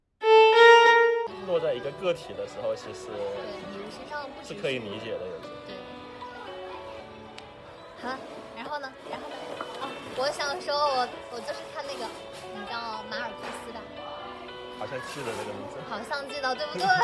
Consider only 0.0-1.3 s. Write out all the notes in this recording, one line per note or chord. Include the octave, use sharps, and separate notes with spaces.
A4
A#4